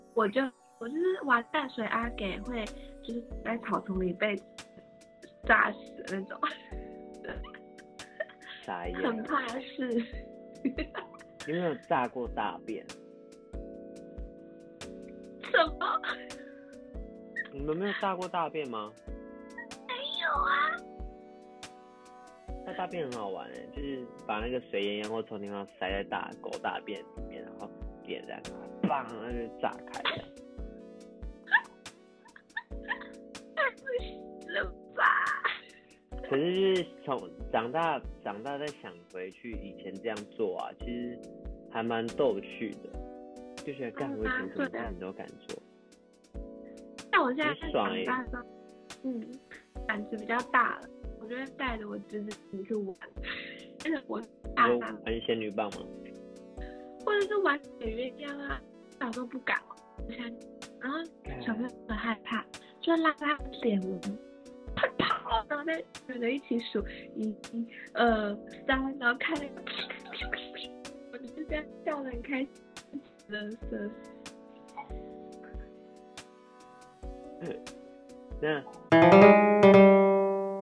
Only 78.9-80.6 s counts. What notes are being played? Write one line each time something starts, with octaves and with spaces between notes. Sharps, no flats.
E3
F3
G3
G#3
G3
G3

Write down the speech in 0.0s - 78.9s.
我就我就是玩淡水阿给，会就是在草丛里被炸死的那种。傻眼。很怕事。有没有炸过大便？什么？你们没有炸过大便吗？没有啊。那大便很好玩哎，就是把那个水烟烟或冲天炮塞在大狗大便里面，然后点燃它，砰，那就炸开了。太不行了吧？可是就是从长大长大再想回去以前这样做啊，其实还蛮逗趣的，就觉得干我以前什么事情都敢做。但我现在很爽欸长大之后，嗯，胆子比较大了，我就会带着我侄子出去玩，但是我大就大玩仙女棒嘛，或者是玩水鸳鸯啊，小时候不敢玩，现在然后小朋友很害怕，就拉他脸纹，快跑，然后在女的一起数一、二、三，然后看那个，我就是这样笑得很开心，乐色。那